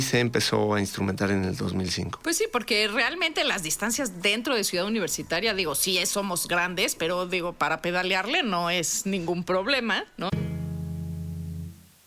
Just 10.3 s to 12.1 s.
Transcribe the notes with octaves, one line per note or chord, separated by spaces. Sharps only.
F2 C#3 E3 G#3